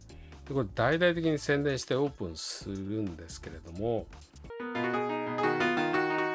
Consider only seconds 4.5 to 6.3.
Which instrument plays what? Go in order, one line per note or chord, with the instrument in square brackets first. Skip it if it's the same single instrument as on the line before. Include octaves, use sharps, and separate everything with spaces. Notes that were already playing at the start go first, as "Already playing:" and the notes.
Already playing: [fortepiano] A#4
B3
B2 F4
F#4
B2 G#4
D#4
B2
G#4
D#3 F#4
B3 F4
D#3 F4
D#3 F#4
D#4
F#4